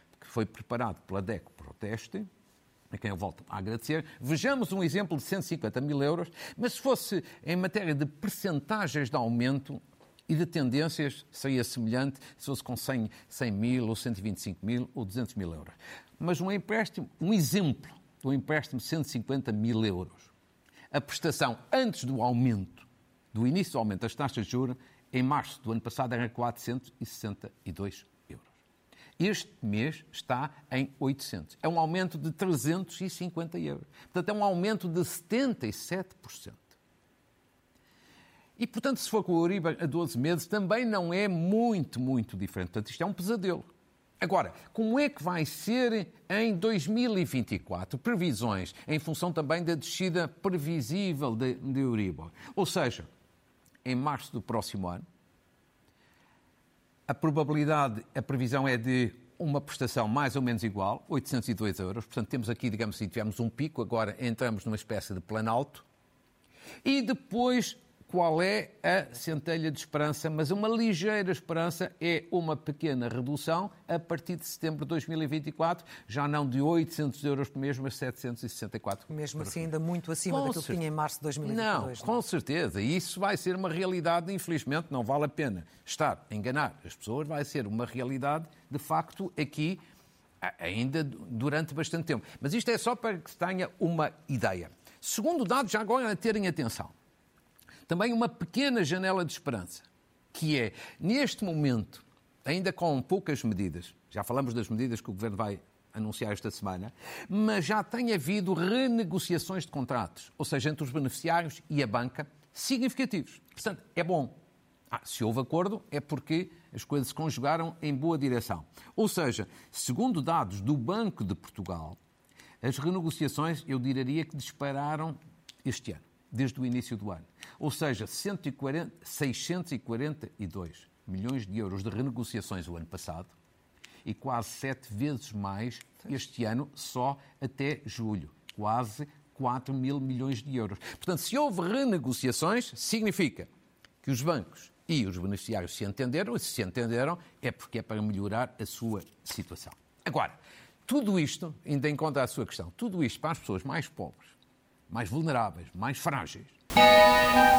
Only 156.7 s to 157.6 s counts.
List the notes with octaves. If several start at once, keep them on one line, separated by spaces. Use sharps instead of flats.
B3 D#5 G#5
G5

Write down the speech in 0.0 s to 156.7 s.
que foi preparado pela DECO Proteste, a quem eu volto a agradecer. Vejamos um exemplo de 150 mil euros, mas se fosse em matéria de percentagens de aumento, e de tendências seria semelhante se fosse com 100, 100 mil, ou 125 mil, ou 200 mil euros. Mas um empréstimo, um exemplo do empréstimo de 150 mil euros. A prestação antes do aumento, do início do aumento das taxas de juros, em março do ano passado era 462 euros. Este mês está em 800. É um aumento de 350 euros. Portanto, é um aumento de 77%. E, portanto, se for com o Euribor a 12 meses, também não é muito, muito diferente. Portanto, isto é um pesadelo. Agora, como é que vai ser em 2024? Previsões em função também da descida previsível de, de. Ou seja, em março do próximo ano, a probabilidade, a previsão é de uma prestação mais ou menos igual, 802 euros. Portanto, temos aqui, digamos assim, tivemos um pico, agora entramos numa espécie de planalto. E depois qual é a centelha de esperança, mas uma ligeira esperança é uma pequena redução a partir de setembro de 2024, já não de 800 euros por mês, mas 764. Mesmo assim, ainda muito acima com daquilo que tinha em março de 2022. Não, não, com certeza. E isso vai ser uma realidade, infelizmente, não vale a pena estar a enganar as pessoas, vai ser uma realidade, de facto, aqui ainda durante bastante tempo. Mas isto é só para que se tenha uma ideia. Segundo dado, já agora terem atenção também uma pequena janela de esperança, que é, neste momento, ainda com poucas medidas, já falamos das medidas que o Governo vai anunciar esta semana, mas já tem havido renegociações de contratos, ou seja, entre os beneficiários e a banca, significativos. Portanto, é bom. Ah, se houve acordo, é porque as coisas se conjugaram em boa direção. Ou seja, segundo dados do Banco de Portugal, as renegociações, eu diria que dispararam este ano desde o início do ano. Ou seja, 140, 642 milhões de euros de renegociações o ano passado e quase sete vezes mais este ano, só até julho. Quase 4 mil milhões de euros. Portanto, se houve renegociações, significa que os bancos e os beneficiários se entenderam, e se se entenderam, é porque é para melhorar a sua situação. Agora, tudo isto, ainda em conta a sua questão, tudo isto para as pessoas mais pobres, mais vulneráveis, mais frágeis.